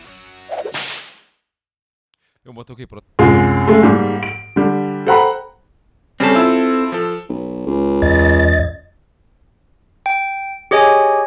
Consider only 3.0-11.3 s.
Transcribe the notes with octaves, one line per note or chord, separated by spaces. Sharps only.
C2 F#2 G#3 F4
C#3 G#3 A3
G#2 G3 A#3
D7
D3 G3
A4 C5 F#5 G5 A#5 B5
C#3 G3 C4 C#4 A4
E4 F4 E6
F3 A4
B1
C#2
E2 D#5 A6
G5
G4 G#4 C#5 D#5 G#5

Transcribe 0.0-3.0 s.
Jau matau, kaip pro